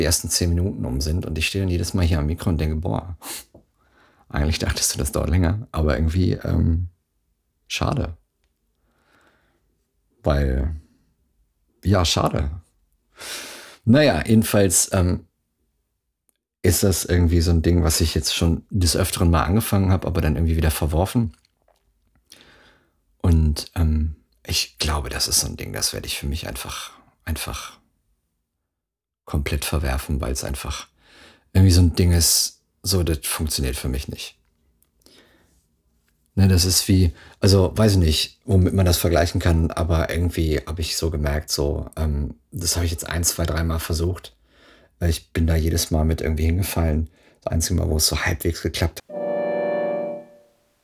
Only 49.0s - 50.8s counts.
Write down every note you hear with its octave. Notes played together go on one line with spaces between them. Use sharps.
G2 B2 E3 F#3 A#3 D5